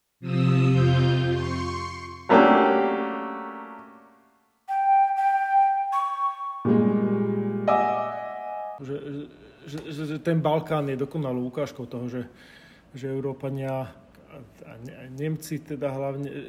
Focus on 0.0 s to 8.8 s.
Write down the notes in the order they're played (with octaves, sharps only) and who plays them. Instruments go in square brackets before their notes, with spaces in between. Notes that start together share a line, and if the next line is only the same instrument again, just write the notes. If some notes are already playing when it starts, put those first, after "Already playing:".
[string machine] C3 F3 D#6 E6
F2 C3 F4 G6
C6 C#6
[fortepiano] F#3 A3 A#3 C#4 D4 G4
[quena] G5
G5
C#6
[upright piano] A#2 G3 G#3
D#5 E5 F#5 G#5 D6 E6